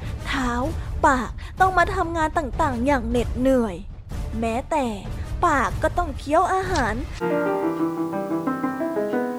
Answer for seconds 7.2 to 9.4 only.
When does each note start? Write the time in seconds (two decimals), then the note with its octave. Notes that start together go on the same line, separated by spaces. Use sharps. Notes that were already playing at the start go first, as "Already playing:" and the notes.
Already playing: F3 A#3
7.30 D4
7.46 G4
7.63 E3
7.79 E3
7.97 E3
8.13 G3
8.30 E3
8.47 C4
8.63 C4
8.80 E4
8.96 G#3
9.13 B3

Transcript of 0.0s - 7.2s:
เท้าปากต้องมาทำงานต่างๆ อย่างเหน็ดเหนื่อยแม้แต่ปากก็ต้องเคี้ยวอาหาร